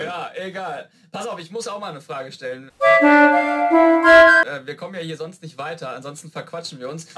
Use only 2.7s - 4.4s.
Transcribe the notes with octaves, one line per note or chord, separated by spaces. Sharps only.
C#5 E5 D6
D4 A5
F5
E4
E5 C6 F6 G#6
G6 G#6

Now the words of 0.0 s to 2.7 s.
Ja, egal. Pass auf, ich muss auch mal eine Frage stellen.